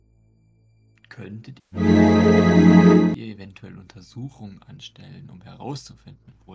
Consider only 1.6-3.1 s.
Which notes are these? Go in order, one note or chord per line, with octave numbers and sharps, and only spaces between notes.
F#2 F3 A3 D#4 G#4 B6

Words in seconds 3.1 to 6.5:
ihr eventuell Untersuchungen anstellen, um herauszufinden, wo